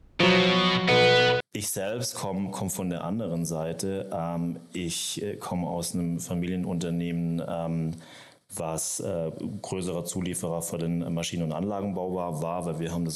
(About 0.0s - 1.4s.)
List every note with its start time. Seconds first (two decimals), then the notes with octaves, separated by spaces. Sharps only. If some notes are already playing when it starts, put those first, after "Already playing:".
0.20 B2 F3 F#3
0.89 B1 B2 B3 B4